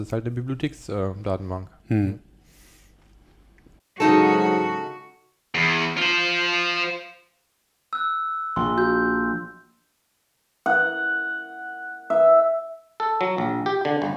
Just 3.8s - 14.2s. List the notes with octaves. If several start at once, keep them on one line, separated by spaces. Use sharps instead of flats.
G#2 C#3 F#3 D#4 F#4 A4
E2
F4 C5
E6 F#6
A#1 C6
F#4 G6
F#5
E5
A4
F#3
A#1
G4
D3
G1